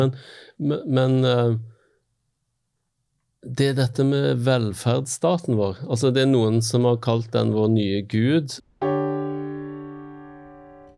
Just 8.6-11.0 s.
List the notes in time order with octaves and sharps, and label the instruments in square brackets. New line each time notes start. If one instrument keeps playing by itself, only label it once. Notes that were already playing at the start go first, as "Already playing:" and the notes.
[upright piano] D3 G4 C#5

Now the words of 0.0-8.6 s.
men, men, men eh, det er dette med velferdsstaten vår. Altså Det er noen som har kalt den vår nye gud.